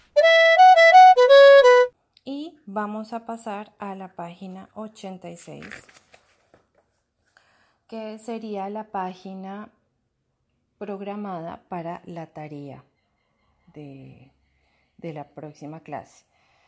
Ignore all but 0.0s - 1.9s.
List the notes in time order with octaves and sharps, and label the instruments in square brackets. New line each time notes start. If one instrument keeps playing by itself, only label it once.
[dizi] D5
E5
F#5
E5
F#5
B4
C#5
B4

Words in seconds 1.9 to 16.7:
y vamos a pasar a la página 86, que sería la página programada para la tarea de, la próxima clase.